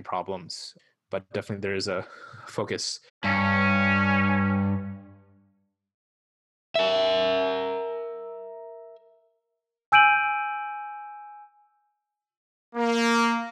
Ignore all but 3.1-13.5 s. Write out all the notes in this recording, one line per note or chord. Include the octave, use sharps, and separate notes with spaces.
G2 C#4
A#4 E5
G#5 E6 G6 D7 D#7 F#7
A#3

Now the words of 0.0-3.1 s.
problems but definitely there is a focus